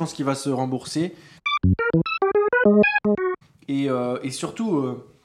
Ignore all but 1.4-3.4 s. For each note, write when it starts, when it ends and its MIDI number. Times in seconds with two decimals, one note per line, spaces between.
1.46 1.57 86
1.63 1.73 42
1.79 1.90 70
1.93 2.01 52
2.06 2.17 88
2.22 2.31 67
2.35 2.48 68
2.53 2.63 71
2.65 2.82 56
2.83 2.98 80
3.05 3.15 56
3.18 3.34 66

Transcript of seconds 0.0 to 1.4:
pense qu'il va se rembourser.